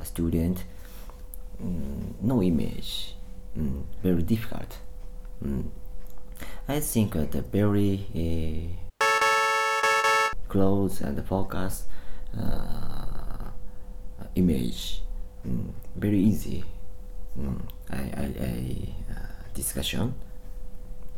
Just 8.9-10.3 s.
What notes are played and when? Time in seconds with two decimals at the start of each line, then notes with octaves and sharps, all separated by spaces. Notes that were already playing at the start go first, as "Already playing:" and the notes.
9.01 A4 C#5
9.22 A4 C#5
9.83 A4 C#5
10.04 A4 C#5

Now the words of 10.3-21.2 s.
close and focus uh, image mm, very easy mm, I, I, I uh, discussion